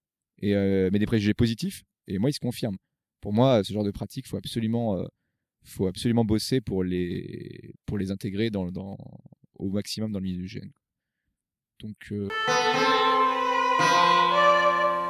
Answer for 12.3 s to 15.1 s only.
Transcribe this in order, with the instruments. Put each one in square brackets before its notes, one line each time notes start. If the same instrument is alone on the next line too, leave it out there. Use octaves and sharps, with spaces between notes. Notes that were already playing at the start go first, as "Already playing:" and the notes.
Already playing: [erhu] A4
[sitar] B3
C4
[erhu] B4
[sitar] F3
[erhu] D5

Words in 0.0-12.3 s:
mais des préjugés positifs. Et moi, ils se confirment. Pour moi, ce genre de pratique, faut absolument, faut absolument bosser pour les, pour les intégrer au maximum dans le milieu du gène. Donc